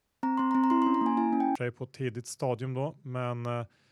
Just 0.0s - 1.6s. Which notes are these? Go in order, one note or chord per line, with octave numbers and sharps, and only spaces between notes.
C4 A#5
C4 C6
A#5
C4
A#5
E4 C6
C#4 C6
A#5
A#3
G#5
E4 G#5
C#4
G5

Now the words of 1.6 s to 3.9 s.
sig på ett tidigt stadium då, men eh,